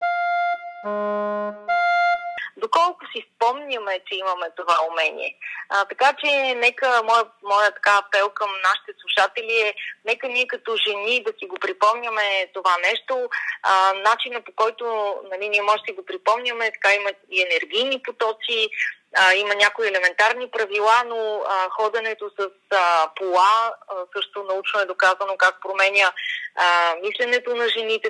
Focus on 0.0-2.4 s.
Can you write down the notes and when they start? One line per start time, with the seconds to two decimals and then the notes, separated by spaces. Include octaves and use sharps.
0.02 F5
0.84 G#3
1.68 F5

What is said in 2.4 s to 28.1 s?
доколко си спомняме, че имаме това умение. А, така че нека моя, моя така апел към нашите слушатели е, нека ние като жени да си го припомняме това нещо, а, начина по който нали, ние може да си го припомняме, така има и енергийни потоци, а, има някои елементарни правила, но а, ходенето с а, пола а, също научно е доказано как променя а, мисленето на жените.